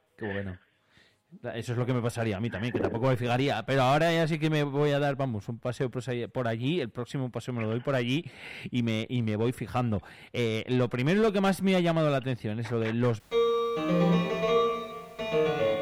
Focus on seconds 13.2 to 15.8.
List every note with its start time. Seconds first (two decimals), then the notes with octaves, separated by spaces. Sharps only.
13.32 A#3
13.77 D#3
13.89 F3
14.00 G3
14.12 A3
14.30 A3
14.42 A3
14.47 A#3
15.19 A3
15.32 D#3
15.45 D3
15.59 A2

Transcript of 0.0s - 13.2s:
Qué bueno. Eso es lo que me pasaría a mí también, que tampoco me fijaría. Pero ahora ya sí que me voy a dar, vamos, un paseo por allí. El próximo paseo me lo doy por allí y me, y me voy fijando. Eh, lo primero lo que más me ha llamado la atención es lo de los